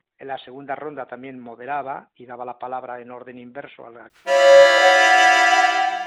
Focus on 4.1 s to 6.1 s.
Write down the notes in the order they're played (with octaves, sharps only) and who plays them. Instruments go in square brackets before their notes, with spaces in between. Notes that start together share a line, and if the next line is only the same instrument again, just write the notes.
[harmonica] G3 E4 F4 [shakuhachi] C#5
[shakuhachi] F#5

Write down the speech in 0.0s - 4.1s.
En la segunda ronda también moderaba y daba la palabra en orden inverso a la